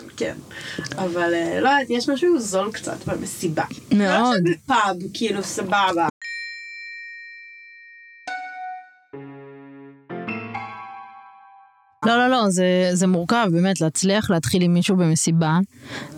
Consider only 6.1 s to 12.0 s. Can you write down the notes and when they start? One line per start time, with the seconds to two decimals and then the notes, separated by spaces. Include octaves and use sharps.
6.22 A#6 D7
8.27 F#5
9.13 C#3
10.09 C3 F3 A3 F4
10.27 A2 A#3 E6 C7 D#7 E7
10.54 G5 G#5 B5 C#6 C7 C#7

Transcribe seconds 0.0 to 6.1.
כן. אבל אה, לא יודעת, יש משהו זול קצת במסיבה. מאוד. לא פאב, כאילו, סבבה.